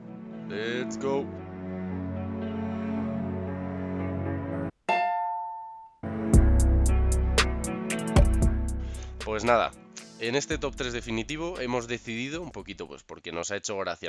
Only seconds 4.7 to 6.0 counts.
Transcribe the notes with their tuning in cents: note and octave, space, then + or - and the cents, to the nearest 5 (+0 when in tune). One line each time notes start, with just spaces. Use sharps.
F5 +15 A5 +25